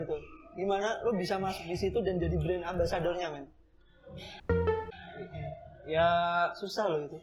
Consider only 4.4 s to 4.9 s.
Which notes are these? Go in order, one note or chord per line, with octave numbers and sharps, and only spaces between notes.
F2 A#4
A4